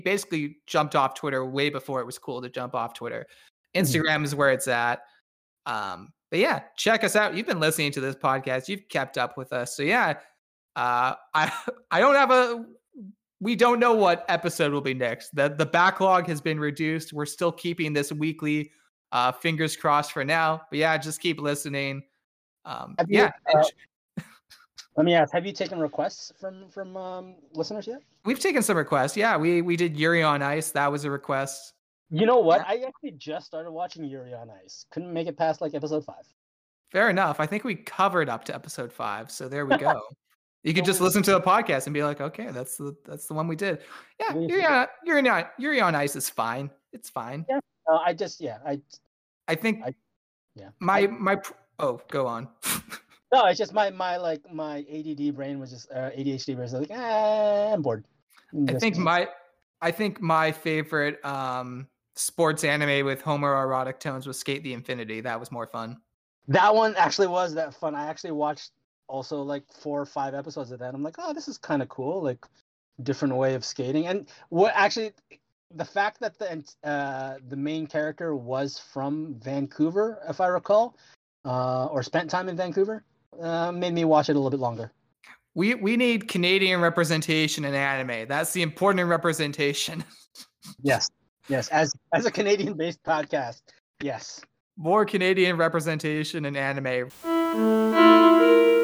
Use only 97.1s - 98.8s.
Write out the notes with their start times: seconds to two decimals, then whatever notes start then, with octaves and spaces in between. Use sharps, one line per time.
97.24 E4
97.55 A3
97.93 E4 F4
98.38 A#4